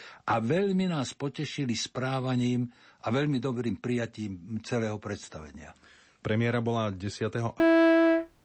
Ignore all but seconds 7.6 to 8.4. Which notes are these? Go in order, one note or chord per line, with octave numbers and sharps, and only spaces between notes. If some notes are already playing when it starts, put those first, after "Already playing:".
Already playing: E4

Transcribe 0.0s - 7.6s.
a veľmi nás potešili správaním a veľmi dobrým prijatím celého predstavenia. Premiéra bola 10.